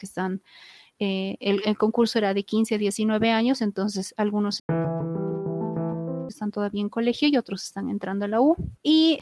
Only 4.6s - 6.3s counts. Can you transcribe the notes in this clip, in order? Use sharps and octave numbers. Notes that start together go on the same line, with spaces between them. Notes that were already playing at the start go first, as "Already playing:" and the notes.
E3
E3
E3
G3
G3
E3
A3
E3
E3
C4